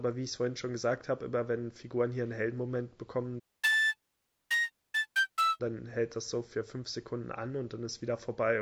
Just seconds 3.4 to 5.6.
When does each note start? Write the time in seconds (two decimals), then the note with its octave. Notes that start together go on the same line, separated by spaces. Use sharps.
3.64 A6
4.51 A#6
4.94 A6
5.16 G6
5.38 E6